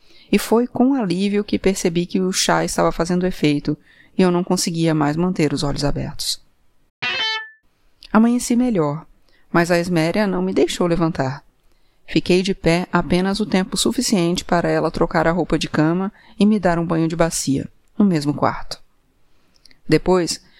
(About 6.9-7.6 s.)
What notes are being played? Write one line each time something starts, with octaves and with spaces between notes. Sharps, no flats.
B3
F#4
C5
A4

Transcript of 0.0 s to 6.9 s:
E foi com alívio que percebi que o chá estava fazendo efeito e eu não conseguia mais manter os olhos abertos.